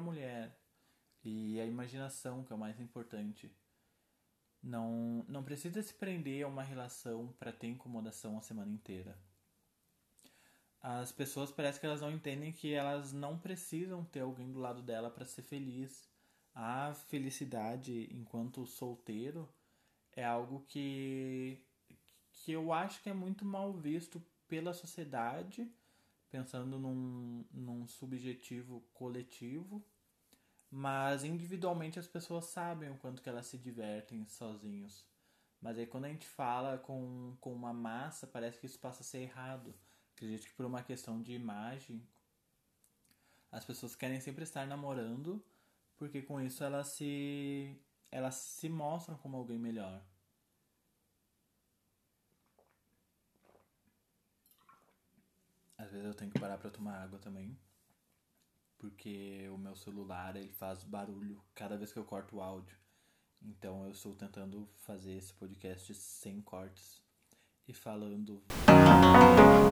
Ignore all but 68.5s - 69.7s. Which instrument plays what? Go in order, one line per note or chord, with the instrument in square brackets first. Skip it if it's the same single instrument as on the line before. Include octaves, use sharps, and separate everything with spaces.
[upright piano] F#2 [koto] D#3
[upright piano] F#2 [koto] F3
[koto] F#3
[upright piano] B3
[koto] F3
[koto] C#3 [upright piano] G#3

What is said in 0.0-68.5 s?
mulher. E a imaginação, que é o mais importante. Não, não precisa se prender a uma relação para ter incomodação a semana inteira as pessoas parece que elas não entendem que elas não precisam ter alguém do lado dela para ser feliz. A felicidade enquanto solteiro é algo que que eu acho que é muito mal visto pela sociedade, pensando num, num subjetivo coletivo, mas individualmente as pessoas sabem o quanto que elas se divertem sozinhos. Mas aí quando a gente fala com, com uma massa, parece que isso passa a ser errado Acredito que por uma questão de imagem, as pessoas querem sempre estar namorando, porque com isso elas se elas se mostram como alguém melhor. Às vezes eu tenho que parar para tomar água também, porque o meu celular ele faz barulho cada vez que eu corto o áudio. Então eu estou tentando fazer esse podcast sem cortes e falando